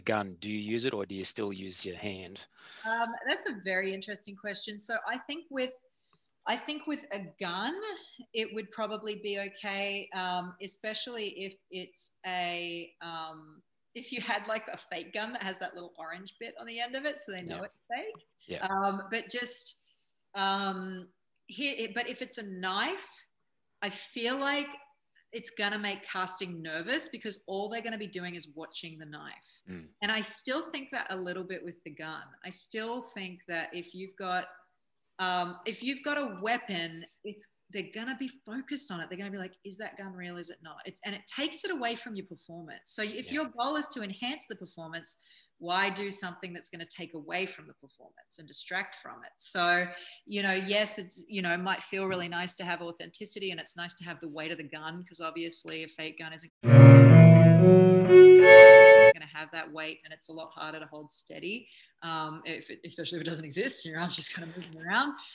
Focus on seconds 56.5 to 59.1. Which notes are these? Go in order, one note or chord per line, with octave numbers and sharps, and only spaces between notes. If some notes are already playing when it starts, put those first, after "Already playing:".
A#2 C#3
E3
F#3
F#4
A4 C#5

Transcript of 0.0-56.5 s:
a gun, do you use it or do you still use your hand? Um, that's a very interesting question. So I think with I think with a gun, it would probably be okay, um, especially if it's a um, if you had like a fake gun that has that little orange bit on the end of it, so they know Yeah. it's fake. Yeah. Um, but just um, here, but if it's a knife, I feel like it's gonna make casting nervous because all they're gonna be doing is watching the knife. Mm. And I still think that a little bit with the gun. I still think that if you've got um, if you've got a weapon, it's they're gonna be focused on it. They're gonna be like, is that gun real? Is it not? It's and it takes it away from your performance. So if Yeah. your goal is to enhance the performance, why do something that's going to take away from the performance and distract from it? So, you know, yes, it's you know, it might feel really nice to have authenticity and it's nice to have the weight of the gun because obviously a fake gun isn't